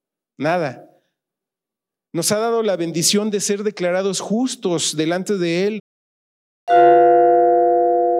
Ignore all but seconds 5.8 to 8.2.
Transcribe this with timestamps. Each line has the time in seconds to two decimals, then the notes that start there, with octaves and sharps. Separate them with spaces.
6.68 F4 F#4 B4 F5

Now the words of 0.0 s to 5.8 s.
Nada. Nos ha dado la bendición de ser declarados justos delante de Él.